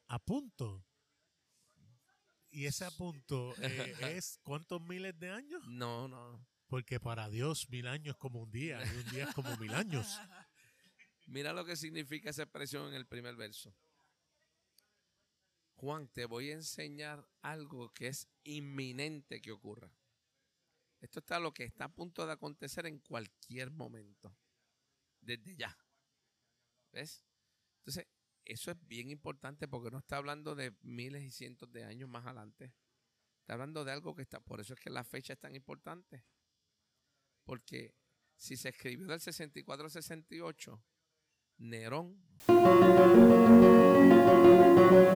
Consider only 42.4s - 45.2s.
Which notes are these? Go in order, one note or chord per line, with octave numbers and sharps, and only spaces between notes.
F4
F#3
F4
F#3
A#3
F#3
A#3
F#3
C#4
C#4
F4
F#3
F4
C#4
F#3
F#3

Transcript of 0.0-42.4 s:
A punto. ¿Y ese a punto eh, es cuántos miles de años? No, no. Porque para Dios mil años como un día y un día es como mil años. Mira lo que significa esa expresión en el primer verso. Juan, te voy a enseñar algo que es inminente que ocurra. Esto está lo que está a punto de acontecer en cualquier momento. Desde ya. ¿Ves? Entonces, eso es bien importante porque no está hablando de miles y cientos de años más adelante. Está hablando de algo que está, por eso es que la fecha es tan importante. Porque si se escribió del 64 al 68, Nerón